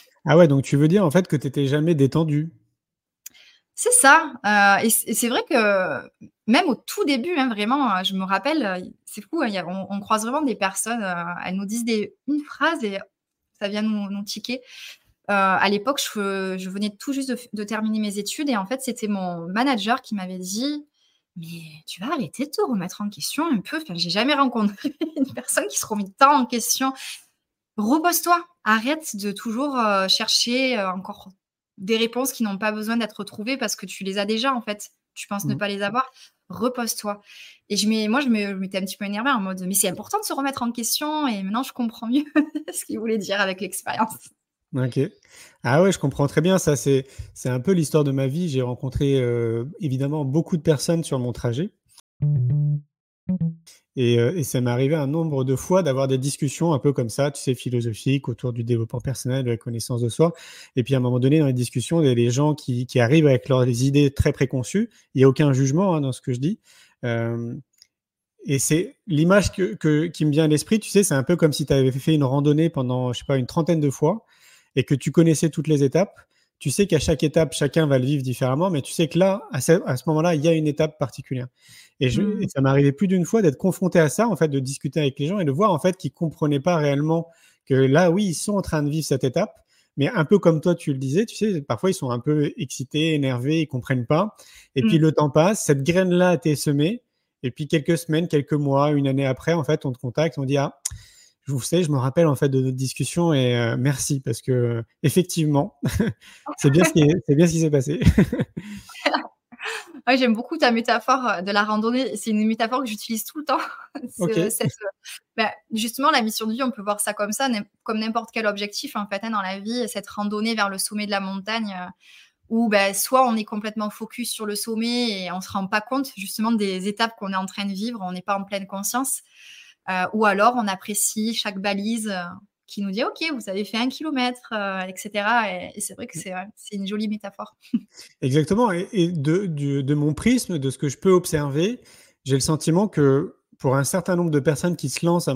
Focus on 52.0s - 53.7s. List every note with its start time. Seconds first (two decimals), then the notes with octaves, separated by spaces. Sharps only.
52.22 D3
52.36 B2
52.50 D3
53.29 F#3
53.41 E3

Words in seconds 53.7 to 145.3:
Et, euh, et ça m'est arrivé un nombre de fois d'avoir des discussions un peu comme ça, tu sais, philosophiques autour du développement personnel, de la connaissance de soi. Et puis à un moment donné, dans les discussions, il y a des gens qui, qui arrivent avec leurs idées très préconçues. Il n'y a aucun jugement hein, dans ce que je dis. Euh, et c'est l'image que, qui me vient à l'esprit, tu sais, c'est un peu comme si tu avais fait une randonnée pendant, je sais pas, une trentaine de fois et que tu connaissais toutes les étapes. tu sais qu'à chaque étape, chacun va le vivre différemment, mais tu sais que là, à ce, moment-là, il y a une étape particulière. Et, je, mmh. ça m'est arrivé plus d'une fois d'être confronté à ça, en fait, de discuter avec les gens et de voir en fait qu'ils comprenaient pas réellement que là, oui, ils sont en train de vivre cette étape, mais un peu comme toi, tu le disais, tu sais, parfois ils sont un peu excités, énervés, ils comprennent pas. Et puis mmh. le temps passe, cette graine-là a été semée, et puis quelques semaines, quelques mois, une année après, en fait, on te contacte, on dit ah, je vous sais, je me rappelle en fait de notre discussion et euh, merci parce que effectivement, c'est bien ce qui c'est bien ce qui s'est passé. j'aime beaucoup ta métaphore euh, de la randonnée. C'est une métaphore que j'utilise tout le temps. Bah, justement, la mission de vie, on peut voir ça comme ça, comme n'importe quel objectif en fait hein, dans la vie. Cette randonnée vers le sommet de la montagne, euh, où bah, soit on est complètement focus sur le sommet et on se rend pas compte justement des étapes qu'on est en train de vivre, on n'est pas en pleine conscience, euh, ou alors on apprécie chaque balise qui nous dit OK, vous avez fait un kilomètre, euh, etc. Et, c'est vrai que c'est, une jolie métaphore. Exactement. Et, de, de, mon prisme, de ce que je peux observer, j'ai le sentiment que pour un certain nombre de personnes qui se lancent à un